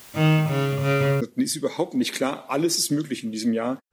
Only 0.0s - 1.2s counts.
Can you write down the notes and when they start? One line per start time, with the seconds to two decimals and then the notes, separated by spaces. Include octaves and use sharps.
0.15 D#3
0.49 C#3
0.81 C#3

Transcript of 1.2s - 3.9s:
Das ist überhaupt nicht klar. Alles ist möglich in diesem Jahr.